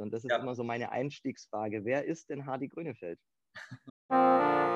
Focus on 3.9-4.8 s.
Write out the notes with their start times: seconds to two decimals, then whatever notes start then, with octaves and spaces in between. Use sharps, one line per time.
4.10 A#2 F3 C4
4.39 D3 D4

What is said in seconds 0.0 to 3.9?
Und das ist ja. immer so meine Einstiegsfrage. Wer ist denn Hardy Grönefeld?